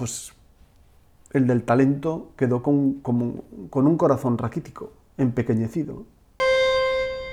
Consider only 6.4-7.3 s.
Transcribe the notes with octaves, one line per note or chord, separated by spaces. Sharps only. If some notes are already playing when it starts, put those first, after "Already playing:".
Already playing: C5